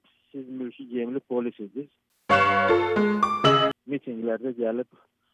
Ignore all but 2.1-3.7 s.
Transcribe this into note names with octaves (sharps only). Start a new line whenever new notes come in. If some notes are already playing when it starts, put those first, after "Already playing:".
G2 C#5 F5 C#6 F#6 E7
F4 A4
G#3
D6
C#3 G#4 D#5 E6 F#7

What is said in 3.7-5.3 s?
mitinqlərdə gəlib